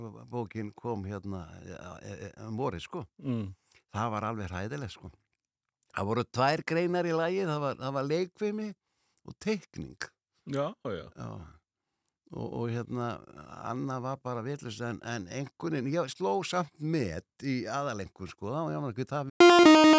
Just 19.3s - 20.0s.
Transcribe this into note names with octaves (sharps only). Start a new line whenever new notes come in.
F4
D#4